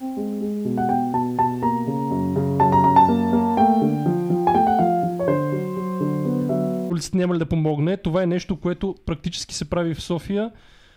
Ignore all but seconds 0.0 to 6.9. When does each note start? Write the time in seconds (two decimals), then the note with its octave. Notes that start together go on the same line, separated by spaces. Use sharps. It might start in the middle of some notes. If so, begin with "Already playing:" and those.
Already playing: C4
0.17 G#3
0.41 G#3
0.65 B2
0.78 F#5
0.89 B2 G5
1.14 B2 A5
1.38 B2 A5
1.62 A#3 A#5
1.87 C#3
2.11 F#2
2.36 C#3
2.60 F#2 A5
2.72 A#5
2.84 F#2 A#5
2.96 A5
3.09 A#3
3.33 A#3
3.57 A3 G5
3.81 D3
4.06 F3
4.30 F3
4.47 G#5
4.54 A3 G5
4.67 F#5
4.79 F3 F5
5.03 F3
5.19 C#5
5.28 D3 C5
5.52 F#3
5.77 F#3
6.00 D3
6.25 B3
6.49 F#3 E5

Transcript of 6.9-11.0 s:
улиците няма ли да помогне? Това е нещо, което практически се прави в София